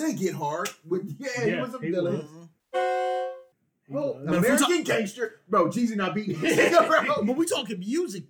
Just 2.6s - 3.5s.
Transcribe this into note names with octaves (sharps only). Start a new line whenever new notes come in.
F#4 C5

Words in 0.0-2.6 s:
in Get Hard. With yeah, he was a villain. was.